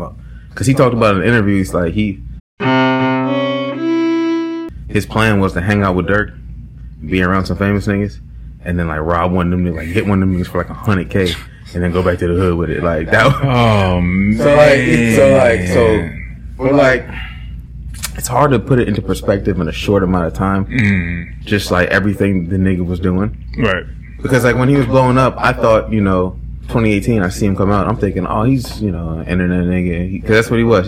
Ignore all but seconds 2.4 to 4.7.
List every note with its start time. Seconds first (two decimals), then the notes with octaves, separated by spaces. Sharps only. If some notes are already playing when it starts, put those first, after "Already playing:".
2.61 C3
3.25 C#4
3.76 E4